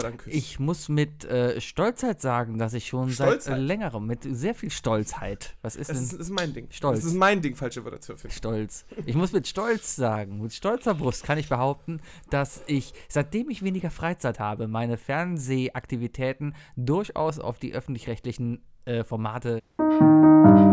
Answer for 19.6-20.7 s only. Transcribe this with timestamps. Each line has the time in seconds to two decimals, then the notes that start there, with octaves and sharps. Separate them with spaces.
19.79 D#4
20.00 D#3
20.23 D#4
20.44 G2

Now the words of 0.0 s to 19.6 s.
dann küsst. Ich muss mit äh, Stolzheit sagen, dass ich schon seit Stolzheit? äh, längerem, mit sehr viel Stolzheit, was ist das denn ist, das ist mein Ding. Stolz. Das ist mein Ding, falsche Wörter zu erfinden. Stolz? Ich muss mit Stolz sagen, mit stolzer Brust kann ich behaupten, dass ich, seitdem ich weniger Freizeit habe, meine Fernsehaktivitäten durchaus auf die öffentlich-rechtlichen äh, Formate